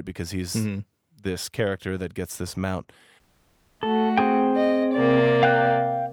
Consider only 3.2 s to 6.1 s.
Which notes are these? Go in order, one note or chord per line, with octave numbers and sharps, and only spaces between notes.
A3 F#4 A4
C4 G#4 G5
D#5
C3 A#3 D5
F5 G5 F#6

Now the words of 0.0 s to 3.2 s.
Because he's this character that gets this mount.